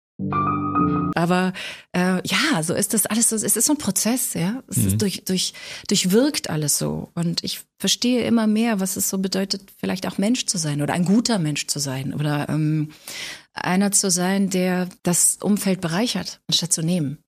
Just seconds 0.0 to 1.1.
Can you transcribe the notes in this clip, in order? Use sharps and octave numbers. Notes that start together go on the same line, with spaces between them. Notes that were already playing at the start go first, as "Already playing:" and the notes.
G2 D3
D6
D#6
F2 D3 D#6
D#6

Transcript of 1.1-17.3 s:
Aber äh, ja, so ist das alles so. Es ist so ein Prozess, ja. Es mhm. ist durch, durch, durchwirkt alles so. Und ich verstehe immer mehr, was es so bedeutet, vielleicht auch Mensch zu sein oder ein guter Mensch zu sein oder ähm, einer zu sein, der das Umfeld bereichert, anstatt zu nehmen.